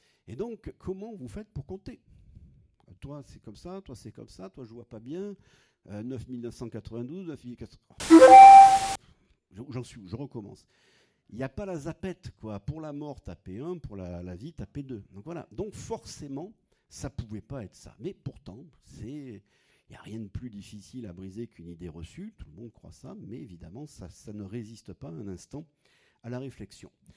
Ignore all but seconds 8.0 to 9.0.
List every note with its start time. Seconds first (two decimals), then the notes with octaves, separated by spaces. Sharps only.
8.11 E4
8.20 C5
8.30 G5